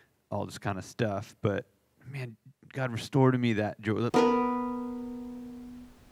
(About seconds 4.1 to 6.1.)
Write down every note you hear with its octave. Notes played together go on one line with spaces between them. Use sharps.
B3 A#4 B4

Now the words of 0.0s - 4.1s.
all this kind of stuff. But man, God restore to me that joy.